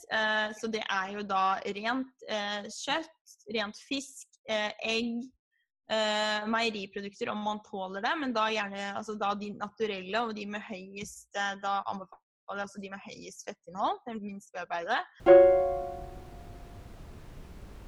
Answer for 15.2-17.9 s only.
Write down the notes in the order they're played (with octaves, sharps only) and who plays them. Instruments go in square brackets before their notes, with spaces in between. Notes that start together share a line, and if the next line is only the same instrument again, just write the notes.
[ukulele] F4 F#4 C#5 F5